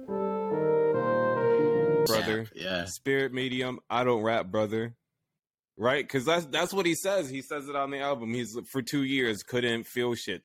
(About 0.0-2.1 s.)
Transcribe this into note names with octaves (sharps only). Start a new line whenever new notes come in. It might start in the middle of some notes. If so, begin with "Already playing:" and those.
Already playing: C4
G3 A4
D#3 A#4
A#2 C5
A#2 A#4
D3
F3
D#3